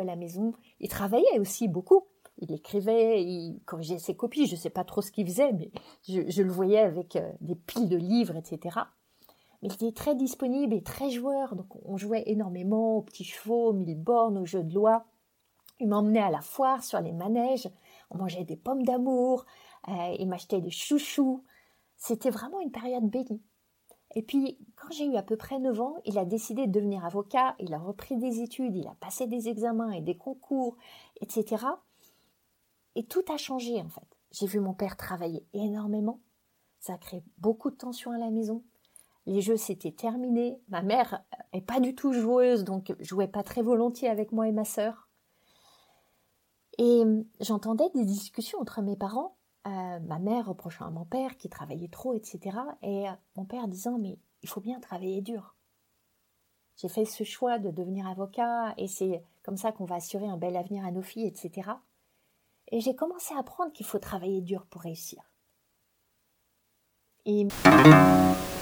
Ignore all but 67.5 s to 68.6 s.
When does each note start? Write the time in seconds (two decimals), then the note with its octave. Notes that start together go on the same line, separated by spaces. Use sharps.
67.65 F#2
67.72 G#2
67.78 C3
67.85 D#3
67.91 F#2